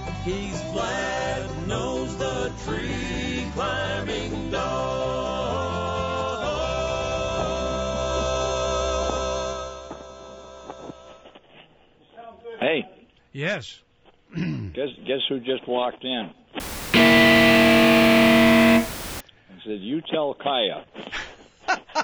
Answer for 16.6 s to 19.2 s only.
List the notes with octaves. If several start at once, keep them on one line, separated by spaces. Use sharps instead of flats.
A#3 E4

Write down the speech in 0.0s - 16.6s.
He's flat nose the tree climbing dog. Hey, Yes. Guess guess who just walked in